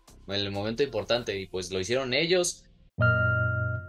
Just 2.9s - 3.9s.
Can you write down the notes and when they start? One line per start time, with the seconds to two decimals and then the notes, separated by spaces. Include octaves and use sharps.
2.98 F#2 A#2 D#5 F6